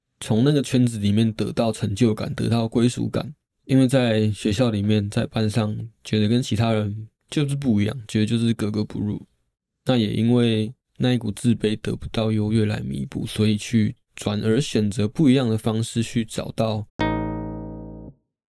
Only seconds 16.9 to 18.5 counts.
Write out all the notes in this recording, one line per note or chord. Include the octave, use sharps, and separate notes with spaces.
A1 D#4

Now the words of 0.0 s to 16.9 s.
从那个圈子里面得到成就感，得到归属感，因为在学校里面，在班上觉得跟其他人就是不一样，觉得就是格格不入。那也因为那一股自卑得不到优越来弥补，所以去转而选择不一样的方式去找到